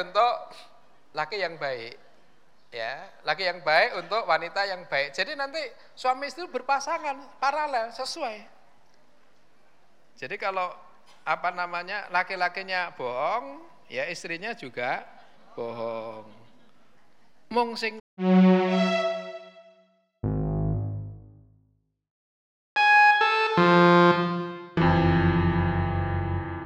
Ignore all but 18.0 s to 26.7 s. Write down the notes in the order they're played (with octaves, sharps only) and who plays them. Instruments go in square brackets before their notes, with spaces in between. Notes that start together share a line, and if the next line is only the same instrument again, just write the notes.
[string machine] F#3
E5
[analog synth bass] G#1
[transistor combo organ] G#5
A4
F3
[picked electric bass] F#1 F3 [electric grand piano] F2 E3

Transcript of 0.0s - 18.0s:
untuk laki yang baik ya laki yang baik untuk wanita yang baik. Jadi nanti suami istri berpasangan paralel sesuai. Jadi kalau apa namanya laki-lakinya bohong ya istrinya juga bohong. Mung sing